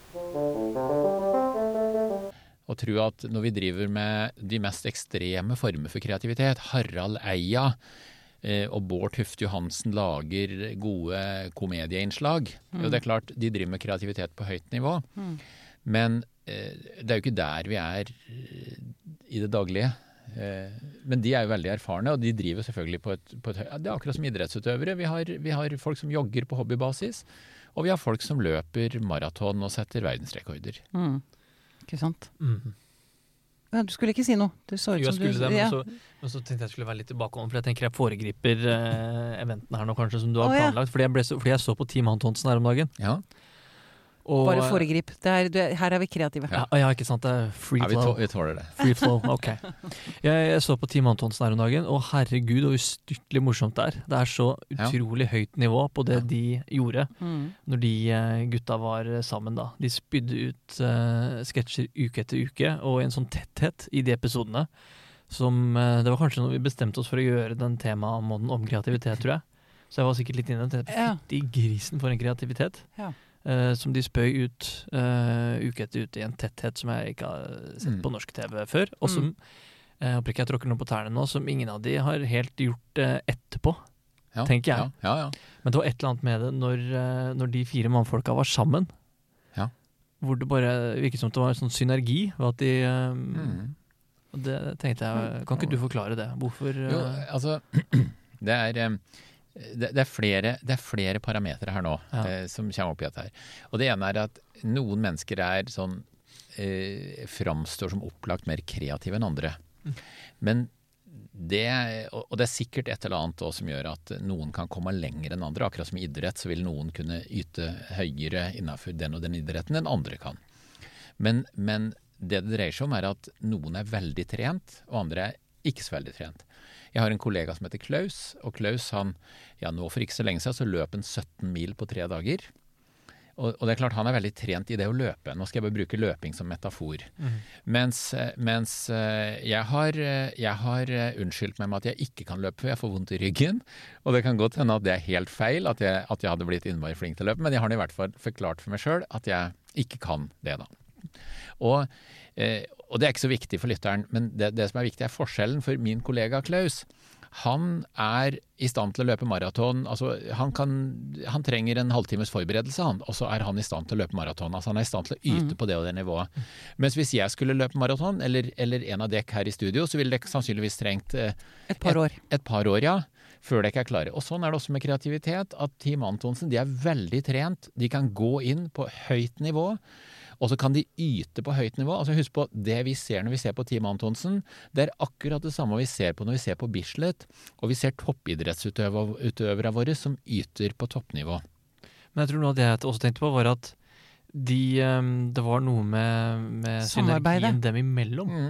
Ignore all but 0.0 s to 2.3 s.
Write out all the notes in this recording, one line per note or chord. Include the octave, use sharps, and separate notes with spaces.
F3
D3
A2
C3
D3
G3
G3
C4
A3
A3
A3
G3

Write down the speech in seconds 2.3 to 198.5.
Og tro at når vi driver med de mest ekstreme former for kreativitet, Harald Eia eh, og Bård Tufte Johansen lager gode komedieinnslag. Jo, det er klart, de driver med kreativitet på høyt nivå. Men eh, det er jo ikke der vi er eh, i det daglige. Eh, Men de er jo veldig erfarne, og de driver selvfølgelig på et, på et Det er akkurat som idrettsutøvere. Vi har, vi har folk som jogger på hobbybasis, og vi har folk som løper maraton og setter verdensrekorder. Mm. Ikke sant. Mm. Ja, du skulle ikke si noe. Det så ut som skulle du det, men, ja. så, men så tenkte jeg jeg skulle være litt tilbakeholden, for jeg tenker jeg foregriper eh, eventen her nå, kanskje, som du har Å, ja. planlagt. Fordi, jeg ble så, fordi jeg så på Team Antonsen her om dagen. Ja, Og, Bare foregrip. Det er, du, er- her er vi kreative. Ja, ja, ikke sant. Det er free flow. Ja, vi tåler det. Free flow, ok. Jeg, jeg så på Team Antonsen her om dagen, og herregud hvor ustyrtelig morsomt det er. Det er så Ja. utrolig høyt nivå på det Ja. de gjorde Mm. når de eh, gutta var eh, sammen, da. De spydde ut uh, sketsjer uke etter uke, og i en sånn tetthet i de episodene som uh, Det var kanskje når vi bestemte oss for å gjøre den temamåneden om kreativitet, tror jeg. Så jeg var sikkert litt inne i den. Ja. Fytti grisen for en kreativitet. Ja. Eh, som de spøy ut uh, uke etter uke i en tetthet som jeg ikke har sett Mm. på norsk TV før. Og som, jeg håper ikke jeg tråkker noe på tærne nå, som ingen av de har helt gjort uh, etterpå. Ja, Tenker jeg. Ja, ja. Men det var et eller annet med det når, eh, når de fire mannfolka var sammen. Ja. Hvor det bare virket som det var en sånn synergi. Og at de eh, Mm. og Det tenkte jeg Kan ikke du forklare det? Hvorfor eh, Jo, altså det er, eh, det, det er flere, det er flere parametere her nå Ja. eh, som kommer opp i dette her. Og det ene er at noen mennesker er sånn eh, framstår som opplagt mer kreative enn andre. Men det, og og det er sikkert et eller annet som gjør at noen kan komme lenger enn andre. Akkurat som i idrett så vil noen kunne yte høyere innenfor den og den idretten enn andre kan. Men, men det det dreier seg om er at noen er veldig trent, og andre er ikke så veldig trent. Jeg har en kollega som heter Klaus, og Klaus han, ja nå for ikke så lenge siden så løp han 17 mil på tre dager. Og, og det er klart han er veldig trent i det å løpe. Nå skal jeg bare bruke løping som metafor. Mens, eh, mens eh, jeg har, eh, jeg har unnskyldt meg med at jeg ikke kan løpe, for jeg får vondt i ryggen. Og det kan godt hende at det er helt feil, at jeg, at jeg hadde blitt innmari flink til å løpe, men jeg har i hvert fall forklart for meg sjøl at jeg ikke kan det, da. Og, eh, og det er ikke så viktig for lytteren, men det, det som er viktig er forskjellen for min kollega Klaus. Han er i stand til å løpe maraton. Altså, han, kan, han trenger en halvtimes forberedelse, han, og så er han i stand til å løpe maraton. Altså, han er i stand til å yte mm. på det og det nivået. Mens hvis jeg skulle løpe maraton, eller, eller, en av dekk her i studio, så ville det sannsynligvis trengt eh, Et par år. Et, et par år, ja. Før dere er klare. Og sånn er det også med kreativitet. At Team Antonsen de er veldig trent. De kan gå inn på høyt nivå. Og så kan de yte på høyt nivå. Altså Husk på det vi ser når vi ser på Team Antonsen. Det er akkurat det samme vi ser på når vi ser på Bislett, og vi ser toppidrettsutøvere våre som yter på toppnivå. Men jeg tror noe av det jeg også tenkte på, var at de, ehm, det var noe med, med synergien dem imellom mm.